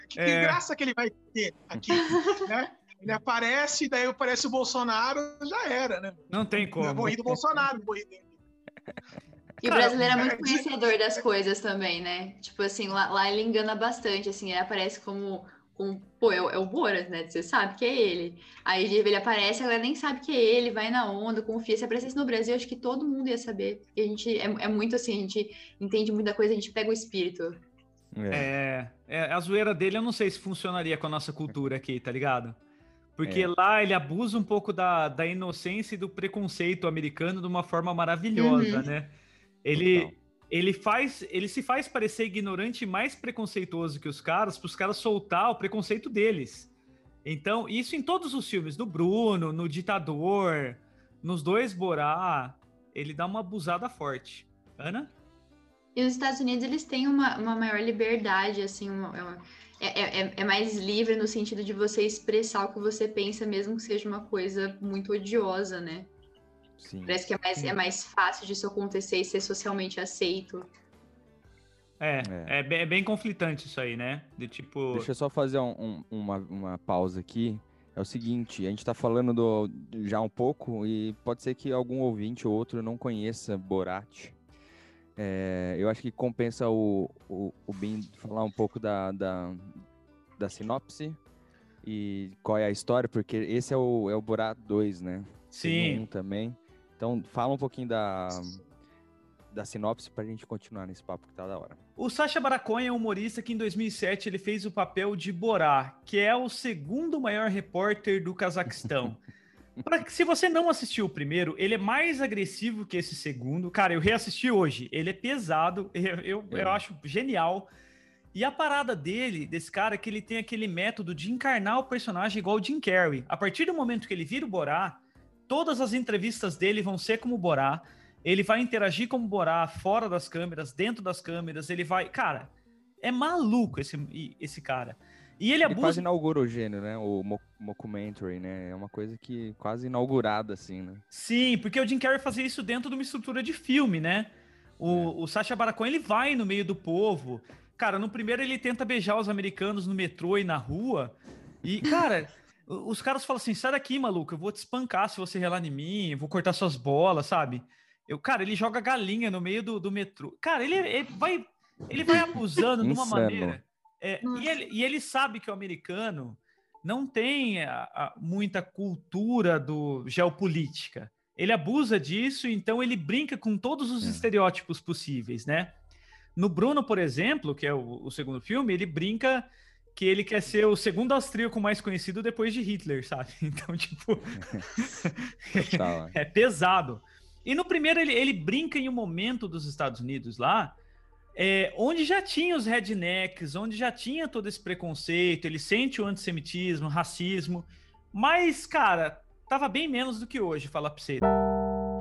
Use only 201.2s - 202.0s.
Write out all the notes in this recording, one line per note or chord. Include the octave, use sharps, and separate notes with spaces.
C2 G3 A#4 E5 F#5 A5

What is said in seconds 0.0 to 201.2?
Que, é. que graça que ele vai ter aqui, né? Ele aparece, daí aparece o Bolsonaro, já era, né? Não tem como. Morri do Bolsonaro, morri dele. E o brasileiro é muito conhecedor das coisas também, né? Tipo assim, lá, lá ele engana bastante, assim, ele aparece como um, pô, é, o, é o Boras, né? Você sabe que é ele. Aí ele aparece, ela nem sabe que é ele, vai na onda, confia. Se aparecesse no Brasil, acho que todo mundo ia saber. Porque a gente é, é muito assim, a gente entende muita coisa, a gente pega o espírito. É. é, a zoeira dele eu não sei se funcionaria com a nossa cultura aqui, tá ligado? Porque é. lá ele abusa um pouco da, da inocência e do preconceito americano de uma forma maravilhosa, uhum. né? Ele, ele faz, ele se faz parecer ignorante e mais preconceituoso que os caras, para os caras soltar o preconceito deles. Então, isso em todos os filmes, no Bruno, no Ditador, nos dois Borá, ele dá uma abusada forte. Ana? E os Estados Unidos, eles têm uma, uma maior liberdade, assim, uma, uma é, é, é mais livre no sentido de você expressar o que você pensa, mesmo que seja uma coisa muito odiosa, né? Sim. Parece que é mais, é mais fácil disso acontecer e ser socialmente aceito. É, É. é, bem, é bem conflitante isso aí, né? De tipo. Deixa eu só fazer um- um- uma, uma pausa aqui. É o seguinte, a gente tá falando do, já um pouco e pode ser que algum ouvinte ou outro não conheça Borat. É, eu acho que compensa o, o, o Bin falar um pouco da, da, da sinopse e qual é a história, porque esse é o, é o Borat 2, né? Sim. um também. Então fala um pouquinho da, da sinopse pra gente continuar nesse papo que tá da hora. O Sacha Baron é um humorista que em 2007 ele fez o papel de Borá, que é o segundo maior repórter do Cazaquistão. Pra se você não assistiu o primeiro, ele é mais agressivo que esse segundo. Cara, eu reassisti hoje. Ele é pesado, eu, eu, eu É. acho genial. E a parada dele, desse cara, é que ele tem aquele método de encarnar o personagem igual o Jim Carrey. A partir do momento que ele vira o Borá, todas as entrevistas dele vão ser como o Borá. Ele vai interagir como o Borá fora das câmeras, dentro das câmeras. Ele vai. Cara, é maluco esse, esse cara. E ele Ele abusa. quase inaugura o gênero, né? O mo- mockumentary, né? É uma coisa que quase inaugurada, assim, né? Sim, porque o Jim Carrey fazia isso dentro de uma estrutura de filme, né? O, o Sacha Baron Cohen, ele vai no meio do povo. Cara, no primeiro ele tenta beijar os americanos no metrô e na rua. E, cara, os caras falam assim: sai daqui, maluco, eu vou te espancar se você relar em mim, eu vou cortar suas bolas, sabe? Eu, cara, ele joga galinha no meio do, do metrô. Cara, ele, ele vai. Ele vai abusando de uma maneira. É, e, ele, e ele sabe que o americano não tem a- a- muita cultura do geopolítica. Ele abusa disso, então ele brinca com todos os É. estereótipos possíveis, né? No Bruno, por exemplo, que é o, o segundo filme, ele brinca que ele quer ser o segundo austríaco mais conhecido depois de Hitler, sabe? Então, tipo, Total. é pesado. E no primeiro ele, ele brinca em um momento dos Estados Unidos lá, é, onde já tinha os rednecks, onde já tinha todo esse preconceito, ele sente o antissemitismo, racismo, mas, cara, tava bem menos do que hoje, falar pra você.